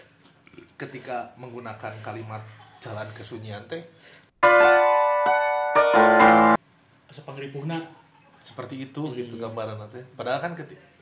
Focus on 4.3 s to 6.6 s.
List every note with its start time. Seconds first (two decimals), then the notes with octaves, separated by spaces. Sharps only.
4.43 F4 B4 D5
4.60 F#5 A5
5.26 F#5
5.75 A#4 D5 D#5
5.93 A2 F4
6.19 A2 E3 F5 C6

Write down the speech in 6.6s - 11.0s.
Asa pangripuna. seperti itu gitu gambaran teh padahal kan keti-